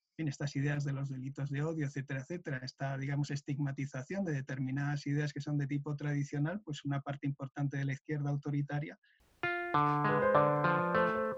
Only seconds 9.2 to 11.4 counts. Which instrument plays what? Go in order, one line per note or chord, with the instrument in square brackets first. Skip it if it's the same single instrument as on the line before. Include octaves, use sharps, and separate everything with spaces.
[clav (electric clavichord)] F4
D3
[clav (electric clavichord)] G#3 [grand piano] B4
[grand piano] C5
[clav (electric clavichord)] D3 [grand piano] D5
[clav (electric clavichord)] F3
[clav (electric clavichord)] A3 [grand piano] C5
[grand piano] C5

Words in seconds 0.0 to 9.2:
en estas ideas de los delitos de odio, etcétera, etcétera, esta, digamos, estigmatización de determinadas ideas que son de tipo tradicional, pues una parte importante de la izquierda autoritaria